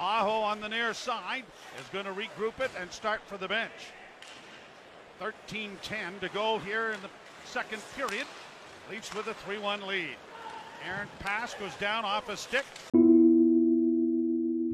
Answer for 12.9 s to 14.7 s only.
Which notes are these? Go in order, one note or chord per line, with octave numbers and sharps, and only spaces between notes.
B3 E4 F4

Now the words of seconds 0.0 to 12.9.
Aho on the near side is going to regroup it and start for the bench. 13 10 to go here in the second period. Leafs with a 3 1 lead. Aaron pass goes down off a stick,